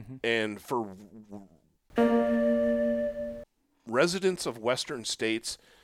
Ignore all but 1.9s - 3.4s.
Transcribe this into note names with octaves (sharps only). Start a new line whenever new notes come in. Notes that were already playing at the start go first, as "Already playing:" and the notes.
A#3 D5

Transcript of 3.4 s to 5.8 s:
residents of western states